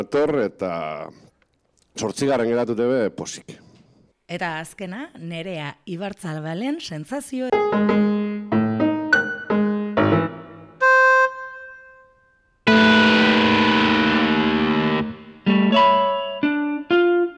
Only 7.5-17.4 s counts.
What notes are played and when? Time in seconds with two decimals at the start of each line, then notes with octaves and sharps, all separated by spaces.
7.52 G#4
7.72 G#3
7.89 G#3
8.52 A2
8.80 D#4
9.13 F#6
9.50 G#3
9.97 G#1
10.12 E3
10.81 C5
12.68 D#2 A3 B4
15.46 G3 A3
15.72 C#5 E5 B5
16.43 D4
16.91 F4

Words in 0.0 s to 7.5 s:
ator eta sortzigaren geratute be posik. Eta azkena, nerea ibartzalbalen sentzazio